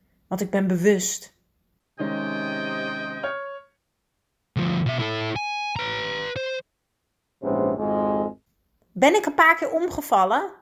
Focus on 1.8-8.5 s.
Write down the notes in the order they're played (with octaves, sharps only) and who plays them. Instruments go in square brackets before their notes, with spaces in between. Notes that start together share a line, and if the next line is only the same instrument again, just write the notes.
[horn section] C3 D#5 [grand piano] D#3 G#3 C#4 [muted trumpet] G5
[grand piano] C#5 F6
[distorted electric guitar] D2 F3
B2 E5
E4 A4
G#5
B4 A#5
C5
[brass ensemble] A#1 G#2 C3 B3 C#4 C5
G#1 F2 G#3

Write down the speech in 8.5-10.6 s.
Ben ik een paar keer omgevallen?